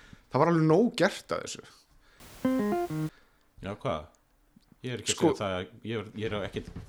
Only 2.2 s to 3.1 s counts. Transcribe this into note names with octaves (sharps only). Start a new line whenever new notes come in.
C4
G#3
F4
D#3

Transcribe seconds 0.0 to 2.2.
Það var alveg nóg gert að þessu.